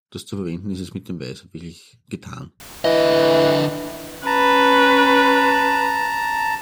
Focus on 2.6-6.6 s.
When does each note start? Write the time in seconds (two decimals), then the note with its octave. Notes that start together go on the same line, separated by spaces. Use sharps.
2.85 D3 E3 D#5
4.26 C#4 B4 A5 A#5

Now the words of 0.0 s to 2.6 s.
das zu verwenden, ist es mit dem Weiß wirklich getan.